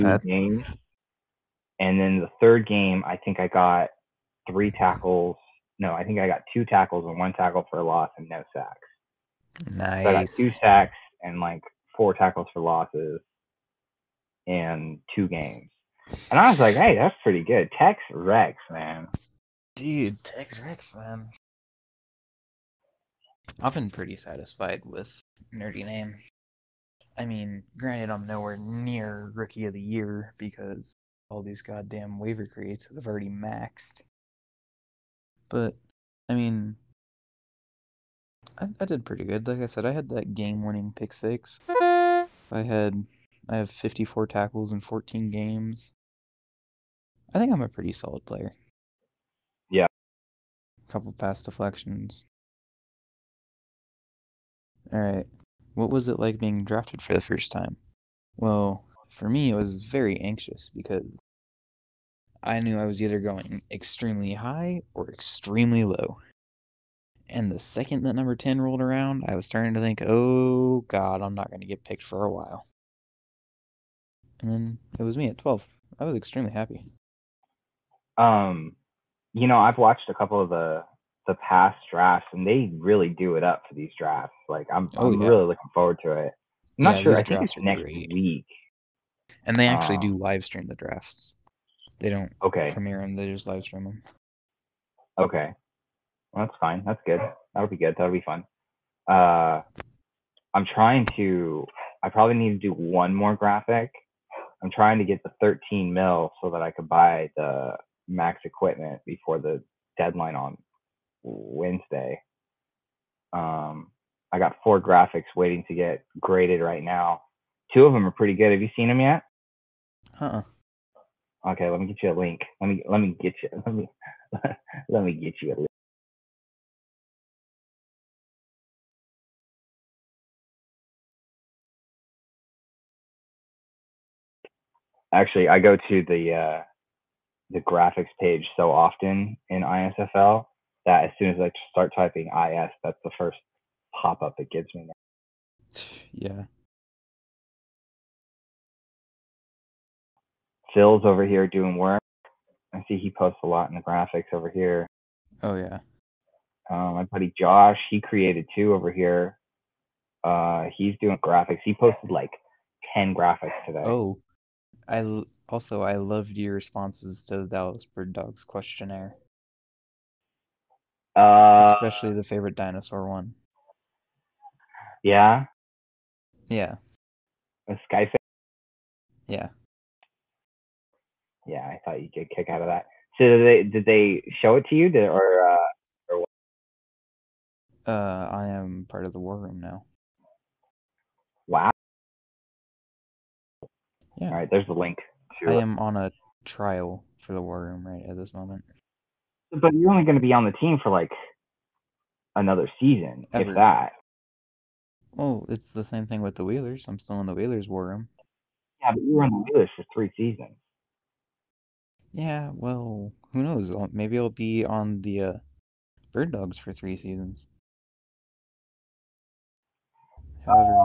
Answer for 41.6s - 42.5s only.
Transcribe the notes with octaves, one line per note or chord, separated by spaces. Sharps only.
F4
B4
F4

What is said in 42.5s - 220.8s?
I had, I have 54 tackles in 14 games. I think I'm a pretty solid player. Yeah. couple pass deflections. All right. What was it like being drafted for the first time? Well, for me, it was very anxious because I knew I was either going extremely high or extremely low. And the second that number 10 rolled around, I was starting to think, oh god, I'm not going to get picked for a while. And then it was me at 12. I was extremely happy. Um, you know, I've watched a couple of the the past drafts, and they really do it up for these drafts. Like, I'm Oh, I'm yeah. really looking forward to it. I'm not Yeah, sure. I think it's next great. week. And they actually Um, do live stream the drafts. They don't Okay. premiere them, they just live stream them. Okay. Well, that's fine. That's good. That'll be good. That'll be fun. Uh, I'm trying to. I probably need to do one more graphic. I'm trying to get the 13 mil so that I could buy the max equipment before the deadline on Wednesday. Um, I got four graphics waiting to get graded right now. Two of them are pretty good. Have you seen them yet? Huh. Okay, let me get you a link. Let me let me get you let me let me get you a link. Actually, I go to the uh, the graphics page so often in ISFL that as soon as I start typing IS, that's the first pop up it gives me. Yeah. Phil's over here doing work. I see he posts a lot in the graphics over here. Oh yeah. Um, my buddy Josh, he created two over here. Uh, he's doing graphics. He posted like ten graphics today. Oh. I also I loved your responses to the Dallas Bird Dogs questionnaire, Uh, especially the favorite dinosaur one. yeah, Yeah. a Skyface. Yeah. Yeah, I thought get a kick out of that. So did they did they show it to you, did, or uh, Uh, I am part of the war room now. wow? Yeah. All right, there's the link to I it. am on a trial for the war room right at this moment. But you're only going to be on the team for like another season, Ever. if that. Well, it's the same thing with the Wheelers. I'm still in the Wheelers war room. Yeah, but you were on the Wheelers for three seasons. Yeah, well, who knows? Maybe I'll be on the uh, Bird Dogs for three seasons. However,